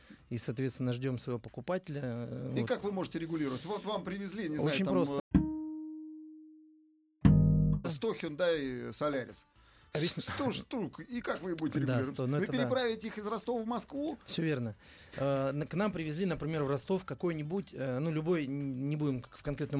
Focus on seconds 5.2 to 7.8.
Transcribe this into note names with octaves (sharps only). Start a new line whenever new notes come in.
D#4
G1 D#3